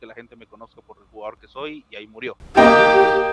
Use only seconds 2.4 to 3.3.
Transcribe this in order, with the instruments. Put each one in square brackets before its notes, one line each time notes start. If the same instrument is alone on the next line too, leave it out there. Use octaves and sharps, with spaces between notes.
[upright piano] A#3 D#5 G5 [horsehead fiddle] G4